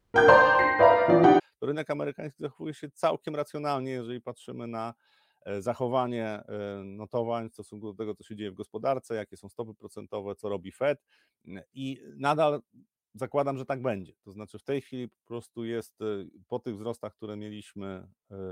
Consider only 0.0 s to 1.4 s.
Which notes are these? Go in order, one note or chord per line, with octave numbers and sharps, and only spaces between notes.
A#4 G5 G6
C5 D5 G5 A5 A#5 C6
A#6 C7
B4 D5 E5 F5 A#5
E3 F3 D5
D#4 G4 F#5 G5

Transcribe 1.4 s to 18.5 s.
to rynek amerykański zachowuje się całkiem racjonalnie, jeżeli patrzymy na zachowanie e, notowań w stosunku do tego, co się dzieje w gospodarce, jakie są stopy procentowe, co robi Fed i nadal zakładam, że tak będzie. To znaczy w tej chwili po prostu jest e, po tych wzrostach, które mieliśmy